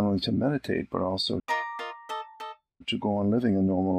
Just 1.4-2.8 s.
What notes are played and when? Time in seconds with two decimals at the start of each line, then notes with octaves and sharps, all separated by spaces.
1.48 F4 A#4 D#5 A#5 D6
1.79 F4 A#4 D#5
2.09 A4 D#5
2.40 A4 D#5